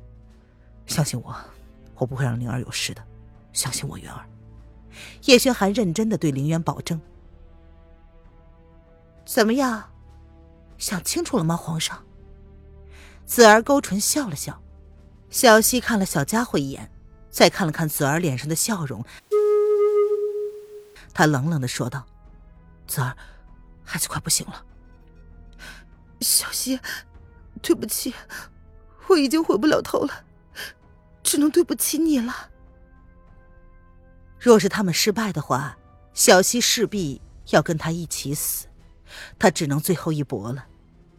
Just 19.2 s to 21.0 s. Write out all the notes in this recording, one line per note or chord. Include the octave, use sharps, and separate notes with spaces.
G#4